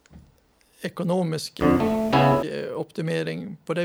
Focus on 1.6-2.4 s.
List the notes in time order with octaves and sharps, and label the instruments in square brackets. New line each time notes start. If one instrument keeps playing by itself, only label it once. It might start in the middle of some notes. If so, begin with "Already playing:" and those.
[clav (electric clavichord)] F2 D3
A3
C#3 B3 C#4 E4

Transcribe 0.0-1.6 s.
ekonomisk